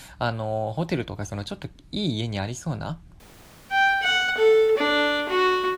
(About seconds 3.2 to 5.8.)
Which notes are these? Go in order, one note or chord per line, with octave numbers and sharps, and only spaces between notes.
G5
F#5
A4
D4
F#4